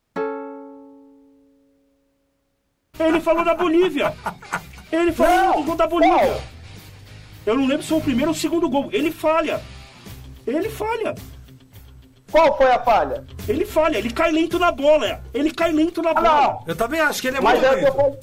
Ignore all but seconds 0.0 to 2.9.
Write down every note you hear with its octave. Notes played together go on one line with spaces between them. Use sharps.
C#4 A4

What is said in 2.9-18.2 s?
Ele falou da Bolívia. Ele falou Não, do gol da Bolívia. não. Eu não lembro se foi o primeiro ou o segundo gol. Ele falha. Ele falha. Qual foi a falha? Ele falha. Ele cai lento na bola. Ele cai lento na Ah, bola. não. Eu também acho que ele é Mas muito é o que eu lento. falei.